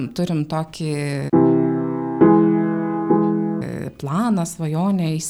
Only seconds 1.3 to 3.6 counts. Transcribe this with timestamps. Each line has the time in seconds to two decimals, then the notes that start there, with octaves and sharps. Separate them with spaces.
1.33 C3 E3
2.21 E3 G#3
3.10 E3 G#3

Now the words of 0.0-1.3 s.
turim tokį